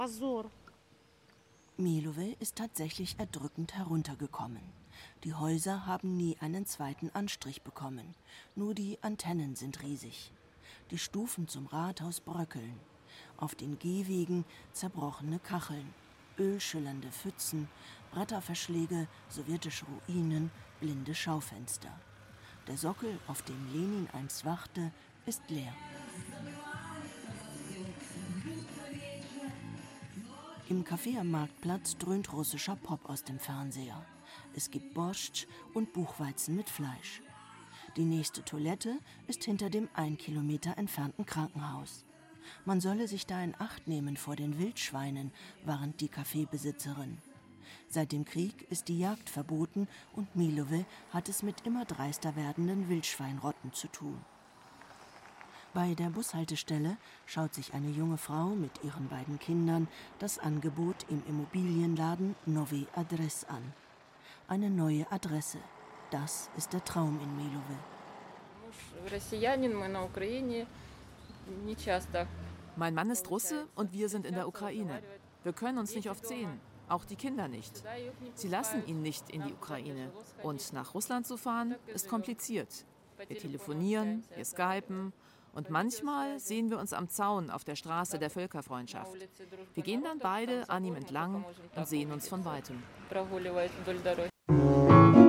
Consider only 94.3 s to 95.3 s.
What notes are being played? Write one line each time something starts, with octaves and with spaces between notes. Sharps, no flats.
D2 C#3
A2 E3
A#3 C#4 E4 F4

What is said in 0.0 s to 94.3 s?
Milove ist tatsächlich erdrückend heruntergekommen. Die Häuser haben nie einen zweiten Anstrich bekommen. Nur die Antennen sind riesig. Die Stufen zum Rathaus bröckeln. Auf den Gehwegen zerbrochene Kacheln, ölschillernde Pfützen, Bretterverschläge, sowjetische Ruinen, blinde Schaufenster. Der Sockel, auf dem Lenin einst wachte, ist leer. Im Café am Marktplatz dröhnt russischer Pop aus dem Fernseher. Es gibt Borscht und Buchweizen mit Fleisch. Die nächste Toilette ist hinter dem ein Kilometer entfernten Krankenhaus. Man solle sich da in Acht nehmen vor den Wildschweinen, warnt die Kaffeebesitzerin. Seit dem Krieg ist die Jagd verboten und Milove hat es mit immer dreister werdenden Wildschweinrotten zu tun. Bei der Bushaltestelle schaut sich eine junge Frau mit ihren beiden Kindern das Angebot im Immobilienladen Novi Adres an. Eine neue Adresse. Das ist der Traum in Milove. Mein Mann ist Russe und wir sind in der Ukraine. Wir können uns nicht oft sehen, auch die Kinder nicht. Sie lassen ihn nicht in die Ukraine. Und nach Russland zu fahren, ist kompliziert. Wir telefonieren, wir skypen und manchmal sehen wir uns am Zaun auf der Straße der Völkerfreundschaft. Wir gehen dann beide an ihm entlang und sehen uns von weitem.